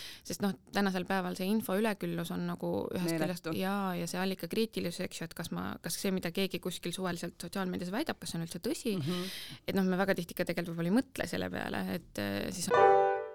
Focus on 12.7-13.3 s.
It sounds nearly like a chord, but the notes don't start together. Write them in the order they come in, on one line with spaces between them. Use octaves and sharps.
B4 D5 G4 A4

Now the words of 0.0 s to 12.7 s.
sest noh, tänasel päeval see info üleküllus on nagu ühest küljest jaa, ja see allikakriitilisus, eks ju, et kas ma, kas see, mida keegi kuskil suvaliselt sotsiaalmeedias väidab, kas see on üldse tõsi mm, -hmm. et noh, me väga tihti ka tegelikult võib-olla ei mõtle selle peale, et äh, siis